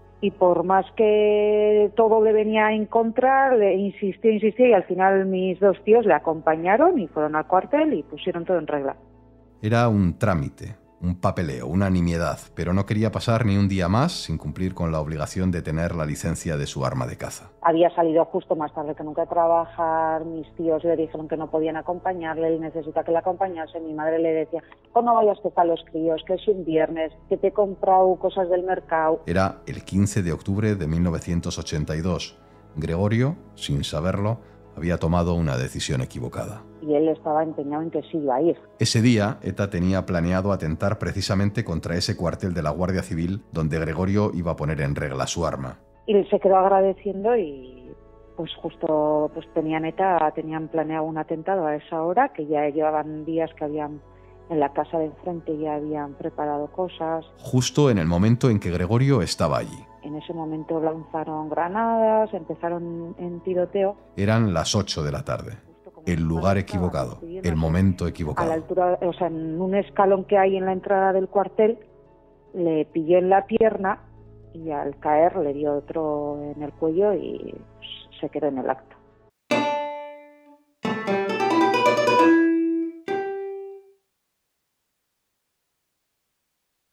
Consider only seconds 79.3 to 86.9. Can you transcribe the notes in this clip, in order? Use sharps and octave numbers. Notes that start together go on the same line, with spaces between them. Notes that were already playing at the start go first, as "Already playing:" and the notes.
D4
A3
G3
A4
G4
E4
G4
B4
D5
D5
B4
E4
G4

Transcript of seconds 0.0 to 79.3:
y por más que todo le venía en contra, le insistió, insistió y al final mis dos tíos le acompañaron y fueron al cuartel y pusieron todo en regla. Era un trámite, un papeleo, una nimiedad, pero no quería pasar ni un día más sin cumplir con la obligación de tener la licencia de su arma de caza. Había salido justo más tarde que nunca a trabajar, mis tíos le dijeron que no podían acompañarle, él necesita que le acompañase, mi madre le decía, oh, no vayas que están los críos, que es un viernes, que te he comprado cosas del mercado. Era el 15 de octubre de 1982. Gregorio, sin saberlo, había tomado una decisión equivocada. Y él estaba empeñado en que sí iba a ir. Ese día, ETA tenía planeado atentar precisamente contra ese cuartel de la Guardia Civil donde Gregorio iba a poner en regla su arma. Y él se quedó agradeciendo y pues justo pues tenían ETA, tenían planeado un atentado a esa hora, que ya llevaban días que habían en la casa de enfrente ya habían preparado cosas. Justo en el momento en que Gregorio estaba allí. En ese momento lanzaron granadas, empezaron en tiroteo. Eran las 8 de la tarde. El lugar equivocado, el momento equivocado. A la altura, o sea, en un escalón que hay en la entrada del cuartel, le pilló en la pierna y al caer le dio otro en el cuello y se quedó en el acto.